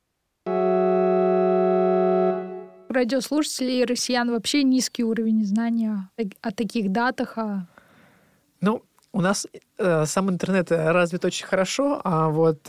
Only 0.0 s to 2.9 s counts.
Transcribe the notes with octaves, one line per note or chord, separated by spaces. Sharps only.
F#3 F#4 G#4 E5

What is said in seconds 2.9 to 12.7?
радиослушателей, и россиян вообще низкий уровень знания о таких датах. О... У нас э, сам интернет развит очень хорошо, а вот...